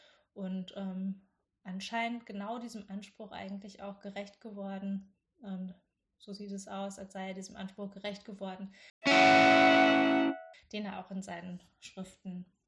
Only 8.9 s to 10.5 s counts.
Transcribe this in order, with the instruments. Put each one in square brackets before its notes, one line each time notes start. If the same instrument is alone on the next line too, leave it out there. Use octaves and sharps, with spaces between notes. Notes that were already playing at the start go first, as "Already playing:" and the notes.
[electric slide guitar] C#4 E4 [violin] E5 F#5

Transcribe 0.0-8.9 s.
und ähm, anscheinend genau diesem Anspruch eigentlich auch gerecht geworden. Ähm, so sieht es aus, als sei er diesem Anspruch gerecht geworden,